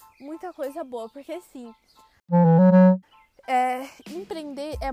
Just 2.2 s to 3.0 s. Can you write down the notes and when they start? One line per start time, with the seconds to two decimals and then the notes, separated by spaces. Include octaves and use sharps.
2.31 F3
2.45 E3
2.58 F#3
2.71 F#3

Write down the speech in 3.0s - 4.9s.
é, empreender é